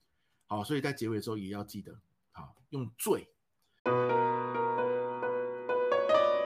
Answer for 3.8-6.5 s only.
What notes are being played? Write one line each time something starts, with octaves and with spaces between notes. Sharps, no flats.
B2 B4
A#4
A#4
B4
B4
B4
C#5
D#5
D5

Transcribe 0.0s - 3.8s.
好，所以在结尾的时候也要记得，好，用最